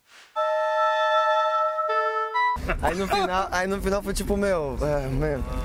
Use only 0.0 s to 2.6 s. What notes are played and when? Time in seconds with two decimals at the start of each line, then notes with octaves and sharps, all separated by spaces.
0.36 D#5 A5 E6
1.89 A4
2.35 B5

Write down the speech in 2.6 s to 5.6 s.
aí, no final, aí no final foi tipo, meu, é, meu,